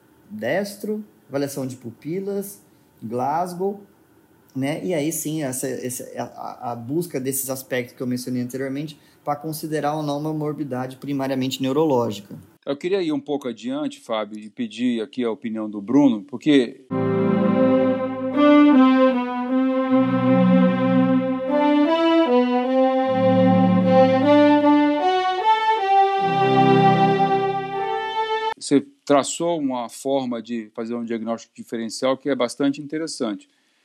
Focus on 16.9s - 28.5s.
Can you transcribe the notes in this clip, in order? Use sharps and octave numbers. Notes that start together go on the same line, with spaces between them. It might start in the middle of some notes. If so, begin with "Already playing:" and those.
Already playing: A2 E3 G3 C4
D4
C4
B3
C4
B2 F#3
D4
E4
B3
C4
A2 F#3
C4
D4
D4
F#4
A4
G4
C3 E3 G3
A4